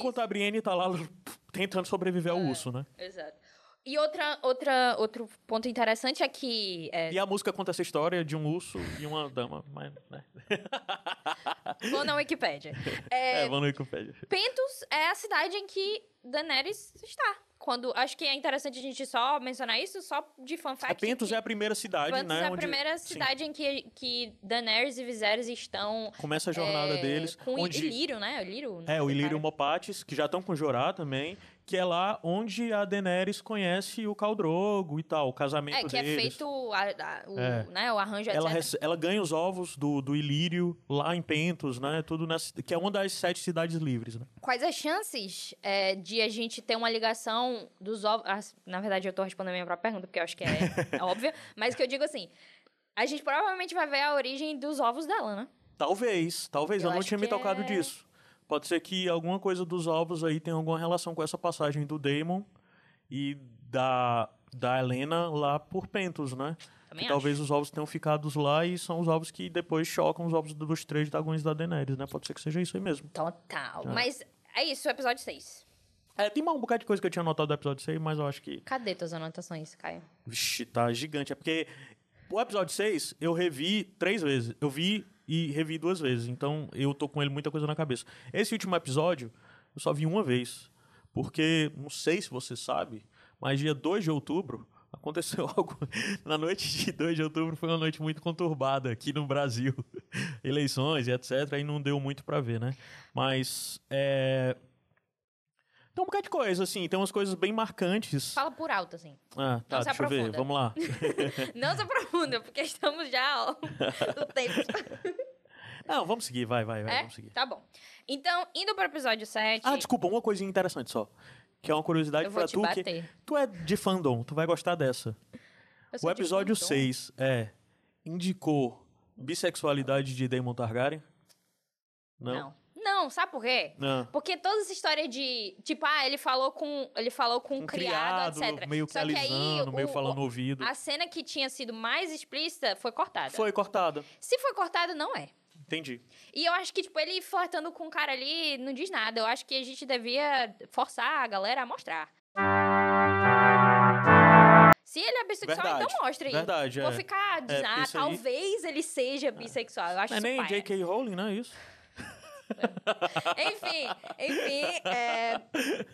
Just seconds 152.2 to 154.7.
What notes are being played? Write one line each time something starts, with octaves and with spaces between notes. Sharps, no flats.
G2 G3 G4
B2 G3
G2 E3 A3 A4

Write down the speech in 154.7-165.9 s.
Se ele é bissexual, Verdade. então mostra aí. Verdade, Vou é. ficar dizendo, É, ah, isso aí- talvez ele seja bissexual. Eu acho é nem. J.K. Rowling, não é isso? Enfim, enfim, é...